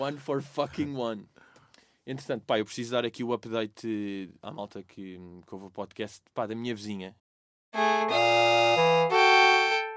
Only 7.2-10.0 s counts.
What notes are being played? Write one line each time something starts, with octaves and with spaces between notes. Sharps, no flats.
A3 G#4
A#2 F5 D#6
E3
F#4 A4 G5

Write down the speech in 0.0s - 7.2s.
One for fucking one. Entretanto, pá, eu preciso dar aqui o update à malta que, que ouve o podcast pá, da minha vizinha.